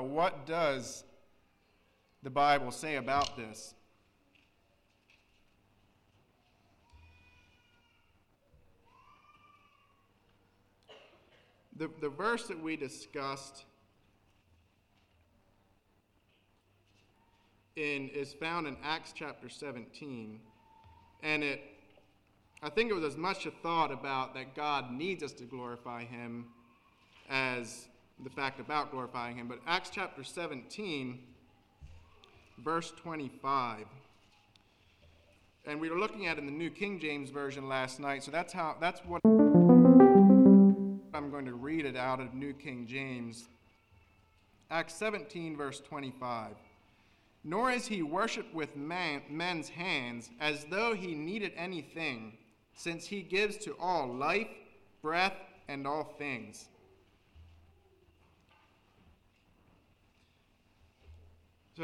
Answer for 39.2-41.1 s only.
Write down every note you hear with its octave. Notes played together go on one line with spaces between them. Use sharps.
A3
D4
F3
B3
C4
G4
G3
C4
G3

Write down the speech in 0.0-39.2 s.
what does the Bible say about this. The, the verse that we discussed in, is found in Acts chapter 17. And it, I think it was as much a thought about that God needs us to glorify Him as the fact about glorifying Him. But Acts chapter 17, verse 25. And we were looking at in the New King James Version last night, so that's, how, that's what